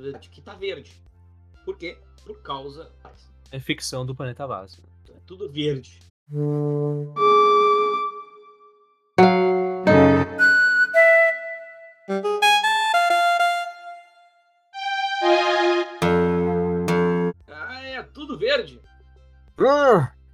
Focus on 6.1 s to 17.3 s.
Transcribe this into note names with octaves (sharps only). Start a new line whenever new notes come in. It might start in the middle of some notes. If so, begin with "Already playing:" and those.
D3
G#4 D6
F#3 F5
F#2 C#3 D#4 A4
F#6
E5
G3
G#4
G#5
A5
F5
F5
F5
G5
F4 D#5 G#5
F2
F2